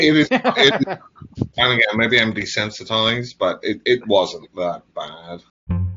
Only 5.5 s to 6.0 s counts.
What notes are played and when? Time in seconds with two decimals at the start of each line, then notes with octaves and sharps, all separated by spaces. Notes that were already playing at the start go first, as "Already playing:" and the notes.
5.69 F#2 F3